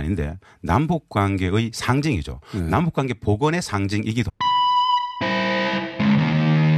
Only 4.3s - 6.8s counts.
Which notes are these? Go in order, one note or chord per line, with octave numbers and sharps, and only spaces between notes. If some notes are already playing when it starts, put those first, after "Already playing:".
B5
E4 C5
D3 G#3
D#3 A#3